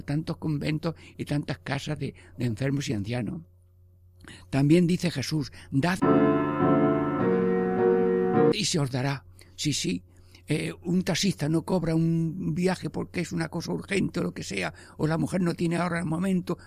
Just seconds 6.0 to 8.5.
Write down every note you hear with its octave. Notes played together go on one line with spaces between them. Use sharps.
F#2 D3 F3 A3
F#2 D3 F3 A3
B2 F#3 A#3
B2 F#3 A#3
D3 F3 A#3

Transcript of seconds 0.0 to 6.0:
tantos conventos y tantas casas de, de enfermos y ancianos. También dice Jesús, dad